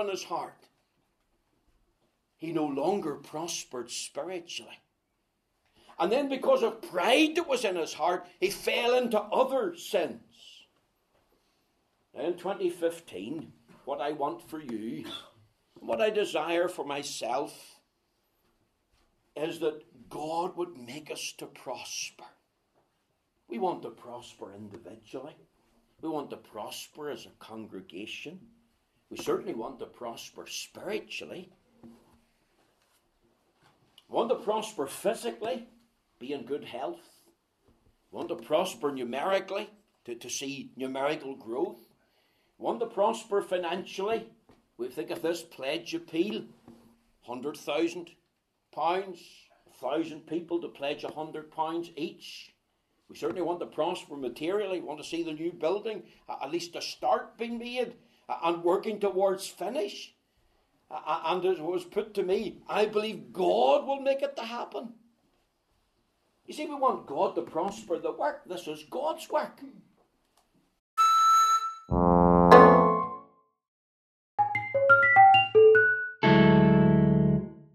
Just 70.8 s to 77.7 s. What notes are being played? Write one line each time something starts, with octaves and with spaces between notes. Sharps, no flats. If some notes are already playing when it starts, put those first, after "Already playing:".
E6
C2 F2
A3 B3 C#4 C6 C#6
G#5
C7
C#5
F6
B6
G5
F7
A4
F#6
D2 F#3 G#3 E4 A4